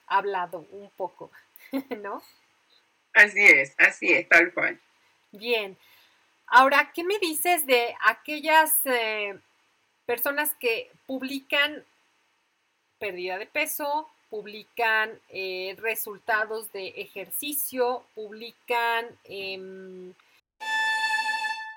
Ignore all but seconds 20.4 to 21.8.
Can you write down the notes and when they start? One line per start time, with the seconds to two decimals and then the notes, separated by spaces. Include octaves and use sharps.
20.64 A5